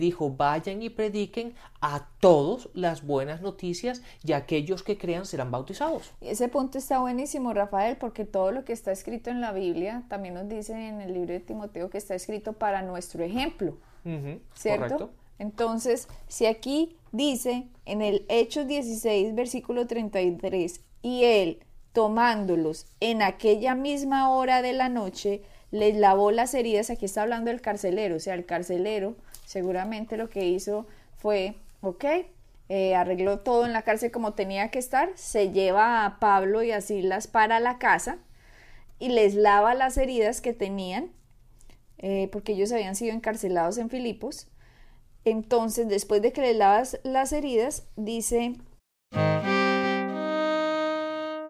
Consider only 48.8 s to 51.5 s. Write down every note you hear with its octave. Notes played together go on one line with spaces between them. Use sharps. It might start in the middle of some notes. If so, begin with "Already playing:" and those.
G#2 D#3
G3 C4 G4
D#4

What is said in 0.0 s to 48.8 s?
dijo, vayan y prediquen a todos las buenas noticias y aquellos que crean serán bautizados. Ese punto está buenísimo, Rafael, porque todo lo que está escrito en la Biblia también nos dice en el libro de Timoteo que está escrito para nuestro ejemplo. ¿Cierto? Entonces, si aquí dice en el Hechos 16, versículo 33, y él, tomándolos en aquella misma hora de la noche, les lavó las heridas, aquí está hablando del carcelero, o sea, el carcelero seguramente lo que hizo fue, ok, eh, arregló todo en la cárcel como tenía que estar, se lleva a Pablo y a Silas para la casa y les lava las heridas que tenían, eh, porque ellos habían sido encarcelados en Filipos, entonces, después de que le lavas las heridas, dice,